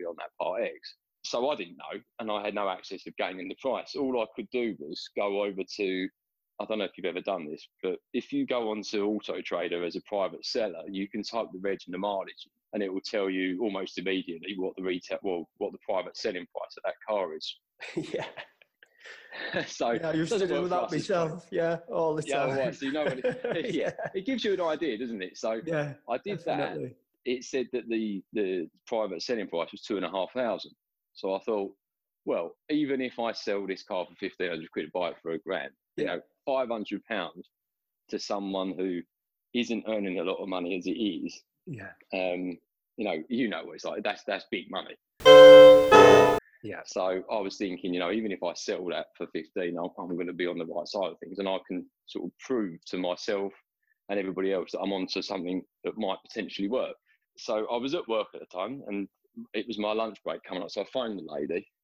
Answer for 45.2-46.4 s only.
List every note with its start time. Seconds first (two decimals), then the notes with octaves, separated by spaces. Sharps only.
45.25 D3 C5
45.91 G2 C3 G#3 A4 B4